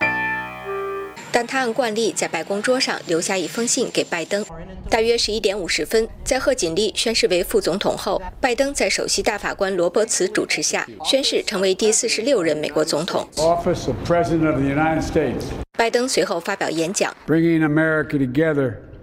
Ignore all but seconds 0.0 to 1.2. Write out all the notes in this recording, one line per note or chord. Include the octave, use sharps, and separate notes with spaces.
B1 A5 D7
G4